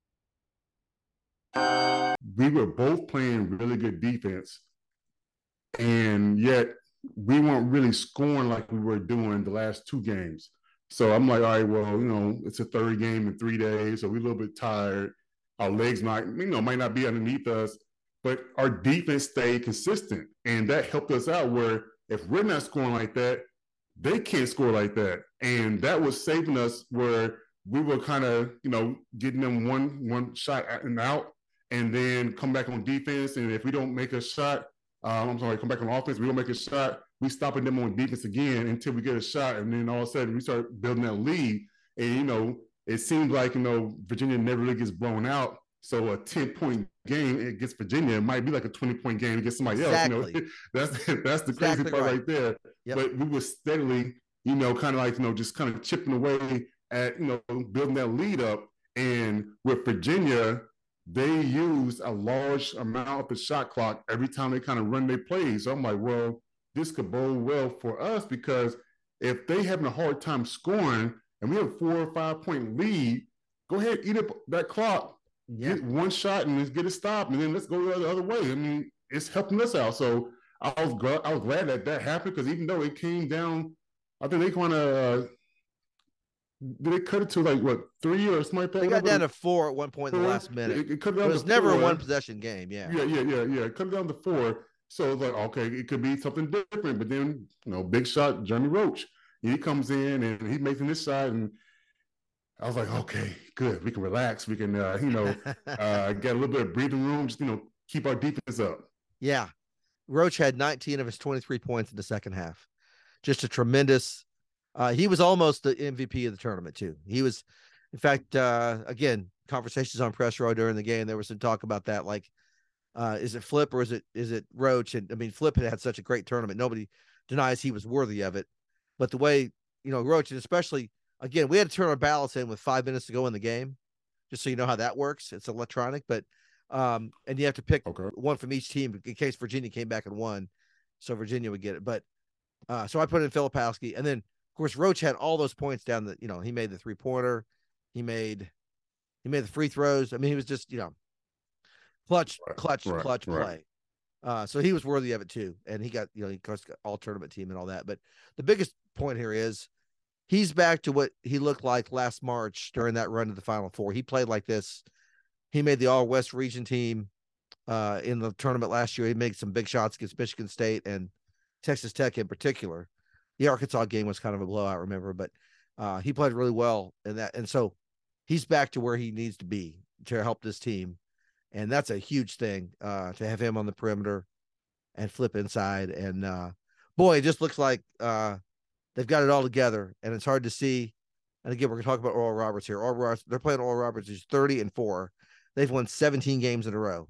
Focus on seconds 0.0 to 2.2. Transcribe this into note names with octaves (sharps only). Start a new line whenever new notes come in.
C3 D#4 F#5 G6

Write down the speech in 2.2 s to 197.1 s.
we were both playing really good defense, and yet we weren't really scoring like we were doing the last two games. So I'm like, all right, well, you know, it's a third game in three days, so we're a little bit tired. Our legs might, you know, might not be underneath us, but our defense stayed consistent, and that helped us out. Where if we're not scoring like that, they can't score like that, and that was saving us. Where we were kind of, you know, getting them one one shot and out, and then come back on defense. And if we don't make a shot, um, I'm sorry, come back on offense, we don't make a shot we stopping them on defense again until we get a shot, and then all of a sudden we start building that lead. And you know, it seems like you know Virginia never really gets blown out. So a ten point game against Virginia might be like a twenty point game against somebody exactly. else. You know, that's that's the crazy exactly part right, right there. Yep. But we were steadily, you know, kind of like you know just kind of chipping away at you know building that lead up. And with Virginia, they use a large amount of the shot clock every time they kind of run their plays. So I'm like, well, this could bode well for us because if they having a hard time scoring and we have a four or five point lead, go ahead eat up that clock, yeah. get one shot and let's get it stopped, and then let's go the other way. I mean, it's helping us out. So I was glad I was glad that that happened because even though it came down, I think they kind of. Did it cut it to like what three or something like that? They got down to four at one point four. in the last minute. It, it, cut down it was never four. a one possession game. Yeah. Yeah, yeah, yeah, yeah. It Cut down to four. So it's like, okay, it could be something different. But then, you know, big shot, Jeremy Roach, he comes in and he's making this shot. And I was like, okay, good. We can relax. We can, uh, you know, uh, get a little bit of breathing room, just, you know, keep our defense up. Yeah. Roach had 19 of his 23 points in the second half. Just a tremendous. Uh, he was almost the MVP of the tournament, too. He was, in fact, uh, again, conversations on press row during the game. There was some talk about that. Like, uh, is it Flip or is it is it Roach? And I mean, Flip had had such a great tournament. Nobody denies he was worthy of it. But the way you know Roach, and especially again, we had to turn our ballots in with five minutes to go in the game, just so you know how that works. It's electronic, but um, and you have to pick okay. one from each team in case Virginia came back and won, so Virginia would get it. But uh, so I put in Filipowski, and then course Roach had all those points down. The you know he made the three pointer, he made he made the free throws. I mean, he was just you know clutch, clutch, right, clutch right. play. Uh, so he was worthy of it too, and he got you know he got all tournament team and all that. But the biggest point here is he's back to what he looked like last March during that run to the Final Four. He played like this. He made the All West Region team uh, in the tournament last year. He made some big shots against Michigan State and Texas Tech in particular. The Arkansas game was kind of a blowout, remember, but uh, he played really well in that, and so he's back to where he needs to be to help this team and that's a huge thing uh, to have him on the perimeter and flip inside. And uh, boy, it just looks like uh, they've got it all together, and it's hard to see. And again, we're going to talk about Oral Roberts here. Oral Roberts, they're playing Oral Roberts, who's 30 and four. They've won 17 games in a row.